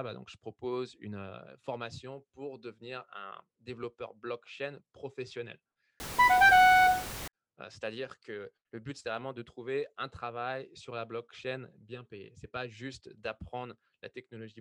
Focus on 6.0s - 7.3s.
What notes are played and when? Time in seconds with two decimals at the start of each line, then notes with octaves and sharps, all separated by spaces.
6.19 B5
6.30 F#5
6.41 G5
6.51 F#5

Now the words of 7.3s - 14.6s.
C'est-à-dire que le but, c'est vraiment de trouver un travail sur la blockchain bien payé. Ce n'est pas juste d'apprendre la technologie